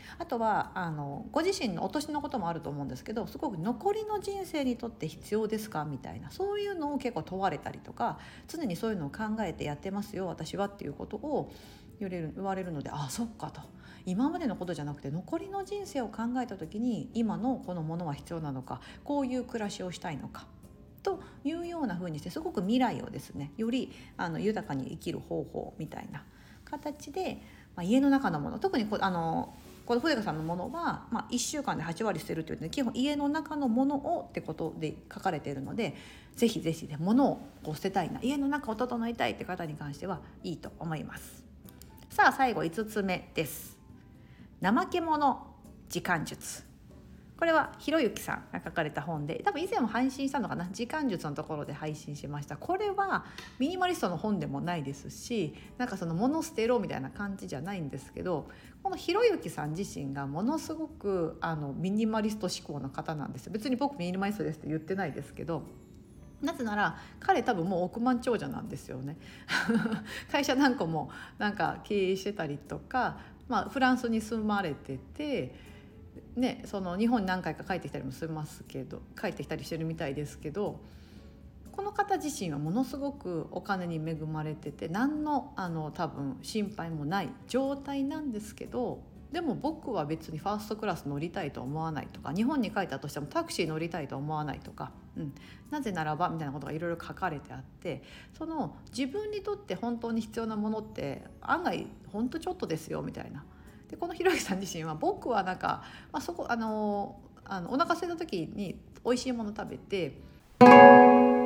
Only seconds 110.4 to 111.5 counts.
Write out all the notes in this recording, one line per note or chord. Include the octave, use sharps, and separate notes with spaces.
B3
G#4
C#5